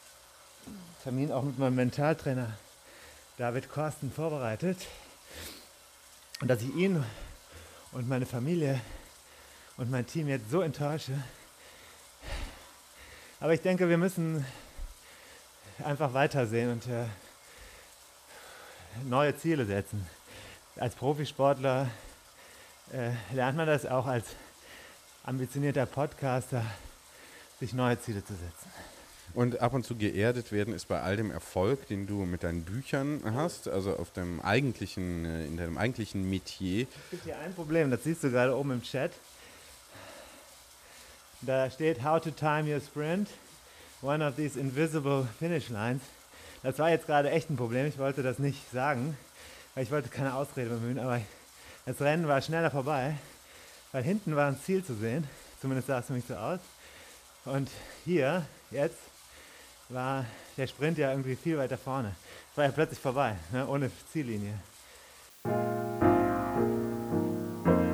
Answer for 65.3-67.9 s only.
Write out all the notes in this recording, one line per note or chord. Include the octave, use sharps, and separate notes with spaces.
A#2 G#3 F4
A#1 G#2 F3 C4 F4
A#2 A#3 G#4
G#2 F3 A#3
F2 F3 A#3 D#4 C5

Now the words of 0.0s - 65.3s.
Termin auch mit meinem Mentaltrainer David Korsten vorbereitet. Und dass ich ihn und meine Familie und mein Team jetzt so enttäusche. Aber ich denke, wir müssen einfach weitersehen und äh, neue Ziele setzen. Als Profisportler äh, lernt man das auch als ambitionierter Podcaster, sich neue Ziele zu setzen. Und ab und zu geerdet werden ist bei all dem Erfolg, den du mit deinen Büchern hast, also auf deinem eigentlichen, äh, in deinem eigentlichen Metier. Es gibt hier ein Problem, das siehst du gerade oben im Chat. Da steht How to time your sprint, one of these invisible finish lines. Das war jetzt gerade echt ein Problem, ich wollte das nicht sagen, weil ich wollte keine Ausrede bemühen, aber das Rennen war schneller vorbei, weil hinten war ein Ziel zu sehen, zumindest sah es für mich so aus. Und hier, jetzt, war der Sprint ja irgendwie viel weiter vorne. Es war ja plötzlich vorbei, ne, ohne Ziellinie.